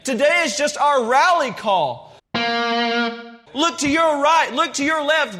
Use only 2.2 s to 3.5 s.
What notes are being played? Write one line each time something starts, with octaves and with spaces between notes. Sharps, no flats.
A#3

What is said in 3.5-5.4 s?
Look to your right, look to your left.